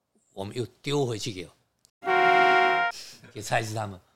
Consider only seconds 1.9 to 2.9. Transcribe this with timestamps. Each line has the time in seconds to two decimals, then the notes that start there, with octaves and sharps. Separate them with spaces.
2.07 C4 F#4 A#4 F5